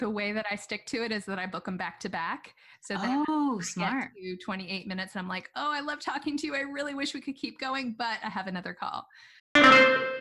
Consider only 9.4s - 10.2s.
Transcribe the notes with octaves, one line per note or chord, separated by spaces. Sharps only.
D4
C4
C5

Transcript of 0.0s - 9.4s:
The way that I stick to it is that I book them back to back. So that oh, smart. to 28 minutes and I'm like, oh, I love talking to you. I really wish we could keep going, but I have another call.